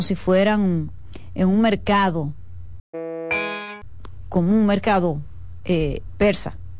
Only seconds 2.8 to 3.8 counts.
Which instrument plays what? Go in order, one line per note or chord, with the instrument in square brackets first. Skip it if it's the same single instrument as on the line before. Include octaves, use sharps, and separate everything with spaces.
[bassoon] E3
[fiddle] G#3 [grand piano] D7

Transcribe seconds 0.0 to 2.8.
si fueran en un mercado,